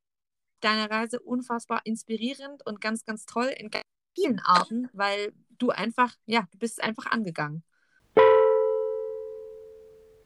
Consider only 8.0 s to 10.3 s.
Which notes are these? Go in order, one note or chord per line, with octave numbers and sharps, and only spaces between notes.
A4 C5 B5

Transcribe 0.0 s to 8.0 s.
deine Reise unfassbar inspirierend und ganz, ganz toll in ganz vielen Arten, weil du einfach, ja, du bist einfach angegangen.